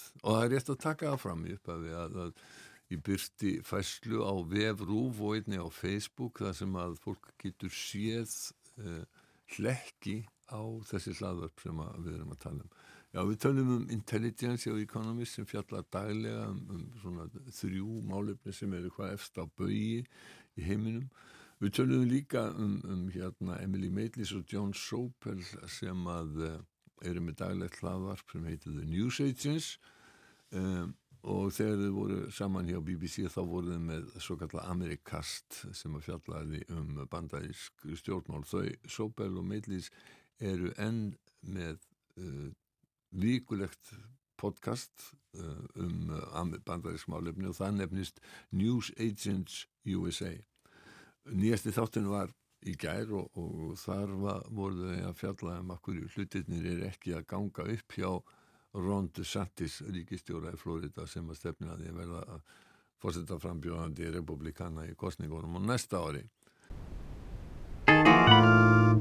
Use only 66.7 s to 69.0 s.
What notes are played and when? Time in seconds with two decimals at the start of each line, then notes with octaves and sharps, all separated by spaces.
67.88 D#3 G#4 A4 A5
68.05 E3 F3 A#3 D#4 F4 F#4 G#4 D6
68.27 A2 F#5 B5
68.43 F6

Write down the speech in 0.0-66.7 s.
Og það er rétt að taka það fram í upphafi að, að ég byrti fæslu á vefrúf og einni á Facebook þar sem að fólk getur séð uh, hlekki á þessi hlaðvörp sem við erum að tala um. Já, við tölum um intelligence hjá Economist sem fjallar daglega um, um svona þrjú málefni sem eru hvað efst á bögi í heiminum. Við tölum líka um, um hérna Emily Maitlis og John Sopel sem að uh, eru með daglegt hlaðvarp sem heitir The News Agents um, og þegar þau voru saman hjá BBC þá voru þau með svo kallar Amerikast sem að fjallaði um bandarísk stjórnmál. Þau, Sopel og Maitlis eru enn með uh, vikulegt podcast uh, um uh, bandarísk málefni og það nefnist News Agents USA nýjasti þáttin var í gær og, og þar var, voru þau að fjalla um hverju hlutirnir er ekki að ganga upp hjá Ron DeSantis ríkistjóra í Florida sem að stefna að að verða að fórsetta frambjóðandi republikana í kostningunum og næsta ári.